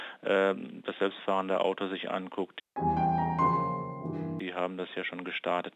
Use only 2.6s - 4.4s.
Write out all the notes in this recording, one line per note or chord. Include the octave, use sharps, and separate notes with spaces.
E2 E3 G3 C4 G#5
G5
A#5
C#3 F3 A#3 C#4 C6
G2 E3 A#3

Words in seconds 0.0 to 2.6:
äh, das selbstfahrende Auto sich anguckt.